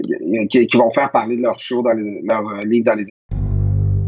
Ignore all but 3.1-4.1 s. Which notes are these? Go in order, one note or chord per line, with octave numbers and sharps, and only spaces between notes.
G1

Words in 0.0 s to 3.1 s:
qui, qui vont faire parler de leur show, dans les, leurs euh, livres, dans les